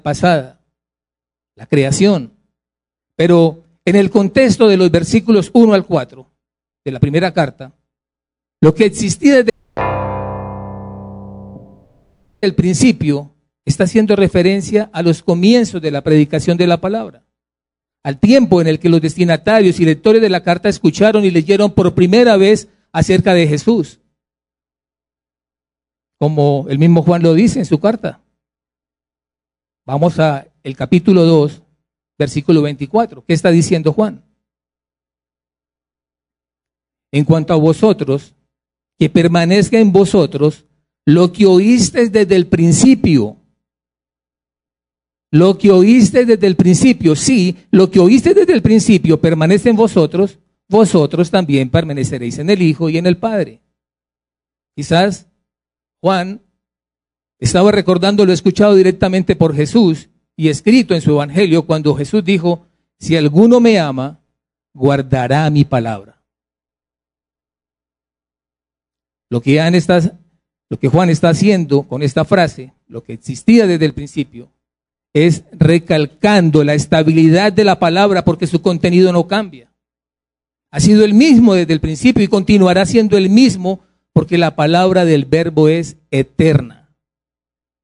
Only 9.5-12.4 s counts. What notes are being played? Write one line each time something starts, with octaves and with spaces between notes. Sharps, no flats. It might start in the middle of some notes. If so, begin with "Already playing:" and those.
C2 G2 B2 F4